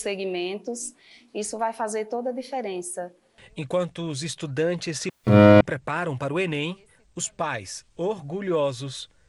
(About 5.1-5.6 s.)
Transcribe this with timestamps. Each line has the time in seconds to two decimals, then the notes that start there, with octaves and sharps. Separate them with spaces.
5.28 G#2